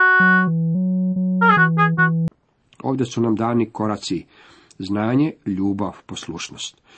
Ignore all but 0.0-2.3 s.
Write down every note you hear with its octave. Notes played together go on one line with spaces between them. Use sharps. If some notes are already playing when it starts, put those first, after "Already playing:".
Already playing: F#4
F#3
E3
F#3
F#3
A#4
G#4
E3 F#4
G#4
E3 F#4